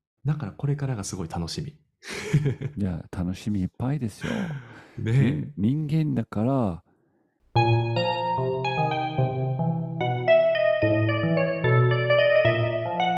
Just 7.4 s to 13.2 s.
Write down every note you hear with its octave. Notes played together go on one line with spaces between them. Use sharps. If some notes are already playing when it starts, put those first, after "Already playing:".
A#2 G#5
F3 A#5
C3
G#5
D#3
G5
C3
E3
B2 F#5
E5
D#5
A2 D#5
D5
E3
C#5
B2 A4
D5
D5
D#5
D#5
A#2 E5
F3
F#5